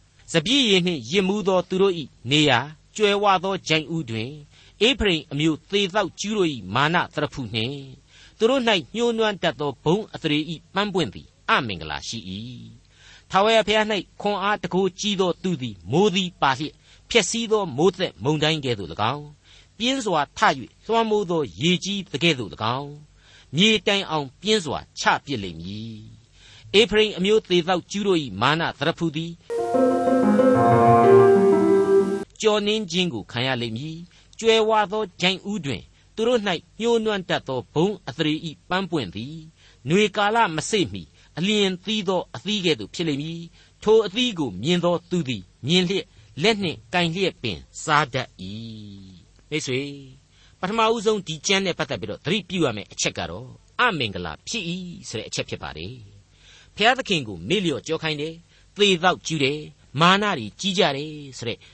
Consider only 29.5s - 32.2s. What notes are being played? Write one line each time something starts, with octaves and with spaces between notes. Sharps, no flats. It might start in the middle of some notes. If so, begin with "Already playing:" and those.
Already playing: A#4
F4
C4
F4
C4
G#3
C4
A#2
A#2
A#2
G4
G4
G3
E4
G4
G4
G3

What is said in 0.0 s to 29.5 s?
စပြည့်ရည်နှင့်ရစ်မှုသောသူတို့၏နေရာကျွဲဝသောဂျိုင်ဥတွင်အေဖရိမ်အမျိုးသေသောကျူးတို့၏မာနသရဖူနှင့်သူတို့၌ညှိုးနွမ်းတတ်သောဘုံအသရေ၏ပန်းပွင့်သည်အမင်္ဂလာရှိ၏ထာဝရဘုရား၌ခွန်အားတကိုးကြီးသောသူသည်မိုးသည်ပါလျက်ဖြစ်စည်းသောမိုးသက်မုန်တိုင်းကဲ့သို့၎င်းပြင်းစွာထ၍လွှမ်းမိုးသောရေကြီးတကဲ့သို့၎င်းမြေတိုင်အောင်ပြင်းစွာချပစ်လိမ့်မည်အေဖရိမ်အမျိုးသေသောကျူးတို့၏မာနသရဖူသည်